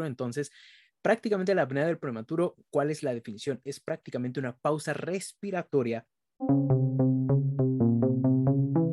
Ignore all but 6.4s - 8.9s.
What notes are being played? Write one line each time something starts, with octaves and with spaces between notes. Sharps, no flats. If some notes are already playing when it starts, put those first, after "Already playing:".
Already playing: C4 C#4
C#3
C3
C3
C#3
C3
A#2
C3
C3
C#3
E3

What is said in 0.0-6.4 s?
Entonces, prácticamente la apnea del prematuro, ¿cuál es la definición? Es prácticamente una pausa respiratoria